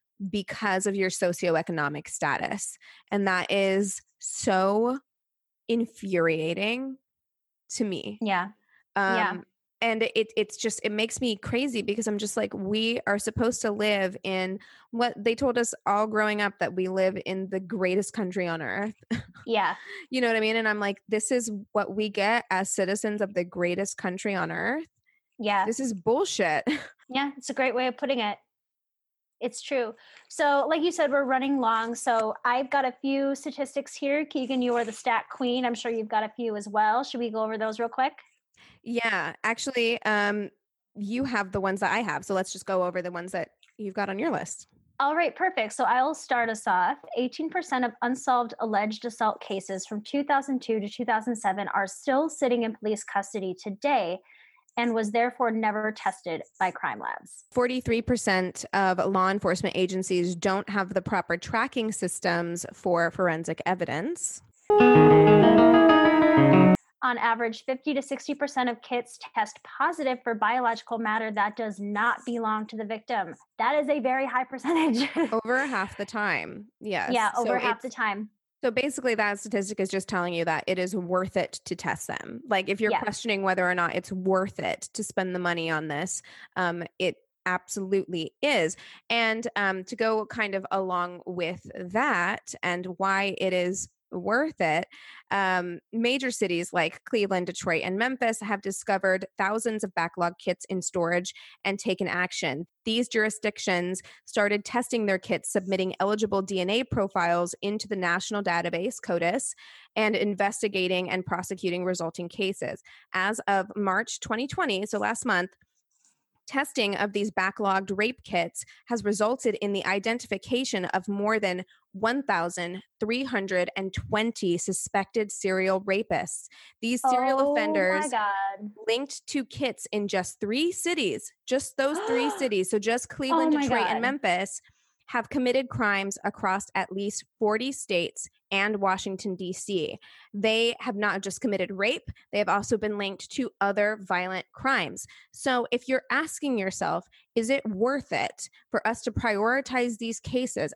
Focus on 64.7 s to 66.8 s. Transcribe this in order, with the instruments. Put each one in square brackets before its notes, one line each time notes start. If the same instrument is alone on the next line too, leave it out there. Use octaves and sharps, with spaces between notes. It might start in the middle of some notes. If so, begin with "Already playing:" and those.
Already playing: [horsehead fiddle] G#4
[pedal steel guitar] B3
D#3
D#3
G#3
[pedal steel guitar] A#3 [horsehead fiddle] E4
[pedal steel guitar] A#3
G#4
[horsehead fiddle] D#4 [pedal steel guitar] G#4
[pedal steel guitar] E4
E4
C#3
F#3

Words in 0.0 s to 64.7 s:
because of your socioeconomic status. And that is so infuriating to me. yeah. Um, Yeah. And it it's just it makes me crazy because I'm just like we are supposed to live in what they told us all growing up that we live in the greatest country on earth. Yeah. You know what I mean? And I'm like, this is what we get as citizens of the greatest country on earth. Yeah. This is bullshit. Yeah, it's a great way of putting it. It's true. So, like you said, we're running long. So, I've got a few statistics here. Keegan, you are the stat queen. I'm sure you've got a few as well. Should we go over those real quick? Yeah, actually, um, you have the ones that I have. So let's just go over the ones that you've got on your list. All right, perfect. So, I'll start us off. 18% of unsolved alleged assault cases from 2002 to 2007 are still sitting in police custody today and was therefore never tested by crime labs. 43% of law enforcement agencies don't have the proper tracking systems for forensic evidence.